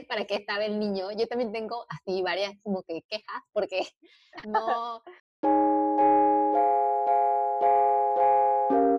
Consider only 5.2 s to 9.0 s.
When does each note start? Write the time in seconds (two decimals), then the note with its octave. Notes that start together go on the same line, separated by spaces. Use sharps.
5.43 D#4 G#4 C#5 G#5
5.98 D#4 G#4 C#5 G#5
6.53 G#4 C5 F5 G#5
7.06 G#4 C5 F5 G#5
7.61 G#4 C5 F5 G#5
8.16 G#4 C5 F5 G#5
8.70 C#4 G4 A#4 F5